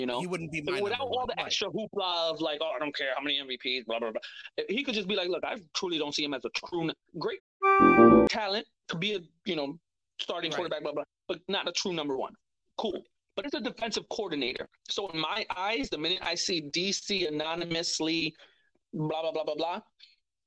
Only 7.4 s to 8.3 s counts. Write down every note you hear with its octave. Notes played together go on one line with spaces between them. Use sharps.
G4 D6
F1
A#2
A1